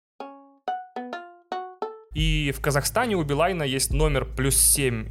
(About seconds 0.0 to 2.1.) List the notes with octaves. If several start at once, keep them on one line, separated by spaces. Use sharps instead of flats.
C#4
F#5
B3
F4
F#4
A4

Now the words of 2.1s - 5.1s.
И в Казахстане у Билайна есть номер плюс 7